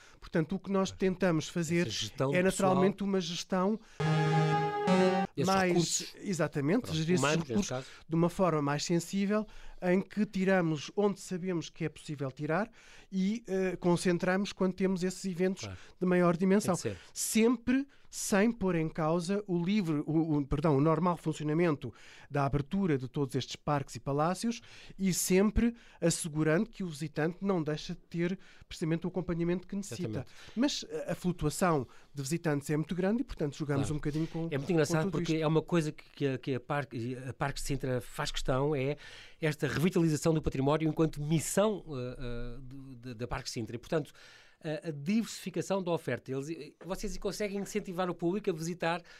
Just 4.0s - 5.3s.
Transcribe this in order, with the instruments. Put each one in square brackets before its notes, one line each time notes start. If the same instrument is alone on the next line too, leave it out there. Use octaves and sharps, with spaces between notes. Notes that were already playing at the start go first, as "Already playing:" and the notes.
Already playing: [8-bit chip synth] D#3 [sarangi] G#4
[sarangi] G#4
[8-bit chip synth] F#3 [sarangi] G4